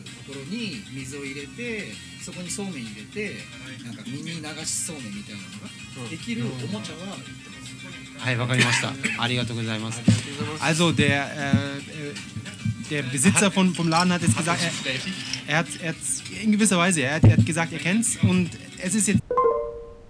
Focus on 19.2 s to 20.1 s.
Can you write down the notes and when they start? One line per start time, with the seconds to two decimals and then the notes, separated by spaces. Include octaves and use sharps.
19.31 B4
19.37 C6
19.44 A#4
19.51 D5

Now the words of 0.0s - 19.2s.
ところに水を入れてそこにそうめん入れてなんかミニ流しそうめんみたいなのができるおもちゃは売ってますはい、わかりました。ありがとうございます。Also der, äh, äh, der Besitzer von, vom Laden hat jetzt gesagt, er, er hat, er hat in gewisser Weise, er hat, er hat gesagt, er kennt es und es ist jetzt